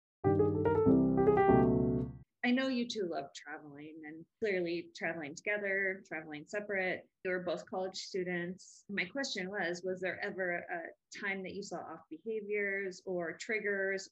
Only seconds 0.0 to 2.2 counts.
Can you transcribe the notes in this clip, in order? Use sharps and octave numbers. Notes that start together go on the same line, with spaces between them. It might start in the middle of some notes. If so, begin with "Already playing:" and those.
G2 D#3 G3 G4
G#4
A4
A#4
A4
C2 C3 E3 G3 C4
G4
G#4
G4
C#2 B2 F#3 A3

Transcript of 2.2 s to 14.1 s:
i know you two love traveling and clearly traveling together traveling separate. You were both college students. My question was was there ever a time that you saw off behaviors or triggers